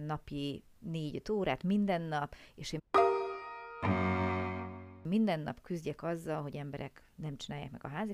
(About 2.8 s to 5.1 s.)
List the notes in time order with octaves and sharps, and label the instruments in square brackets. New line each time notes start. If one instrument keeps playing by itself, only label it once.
[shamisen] G4 F5 [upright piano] A#4 D#6
[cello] F#2 A#3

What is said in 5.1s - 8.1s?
minden nap küzdjek azzal, hogy emberek nem csinálják meg a házi